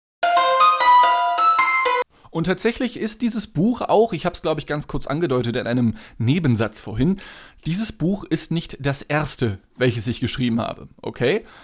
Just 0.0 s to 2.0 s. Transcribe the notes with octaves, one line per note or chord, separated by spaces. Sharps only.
F5
C5
D#6
B5
F5
E6
C6
B4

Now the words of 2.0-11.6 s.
Und tatsächlich ist dieses Buch auch, ich habe es glaube ich ganz kurz angedeutet in einem Nebensatz vorhin, dieses Buch ist nicht das erste, welches ich geschrieben habe, okay?